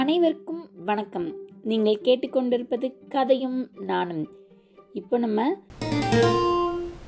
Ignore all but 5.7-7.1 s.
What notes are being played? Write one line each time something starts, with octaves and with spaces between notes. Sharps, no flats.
D#4
D4
G4
A#3
F4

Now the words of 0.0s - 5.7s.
அனைவருக்கும் வணக்கம். நீங்கள் கேட்டுக்கொண்டிருப்பது கதையும் நானும். இப்போ நம்ம